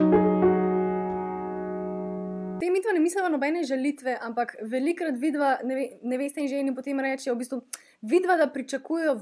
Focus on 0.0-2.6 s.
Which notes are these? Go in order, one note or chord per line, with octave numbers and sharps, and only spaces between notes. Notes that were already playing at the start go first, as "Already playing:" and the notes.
Already playing: F#3 D#4
G#4
F#4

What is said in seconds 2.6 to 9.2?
tem ne mislimo nobene žalitve, ampak velikrat vidva, ne, ve, ne veste, in ženi potem rečejo, v bistvu, vidva, da pričakujejo